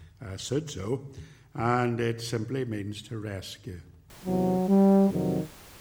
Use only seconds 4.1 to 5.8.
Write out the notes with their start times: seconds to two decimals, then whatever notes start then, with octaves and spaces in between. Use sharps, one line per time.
4.24 E2 C3 E3 F#3
4.68 G3
5.09 F2 C3 D#3 F#3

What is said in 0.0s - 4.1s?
uh, sozo, and it simply means to rescue,